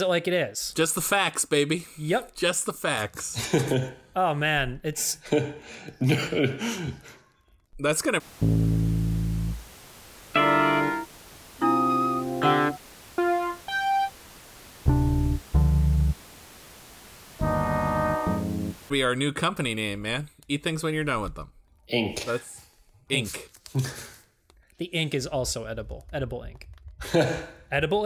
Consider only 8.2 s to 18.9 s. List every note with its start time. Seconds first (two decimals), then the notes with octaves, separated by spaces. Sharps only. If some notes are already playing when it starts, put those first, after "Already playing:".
8.42 A1
10.36 D3 G3 D4 E4 F4 A#4 D5 E5
11.62 C3 C4 D4 E4 F4 D#6
12.43 D3 G4 F#5 E6
13.18 F4
13.68 G5
14.86 D1 C3 D4
15.54 C#2 D3 F3
17.41 G1 D#2 B2 D4 D#4
18.26 F2 G#2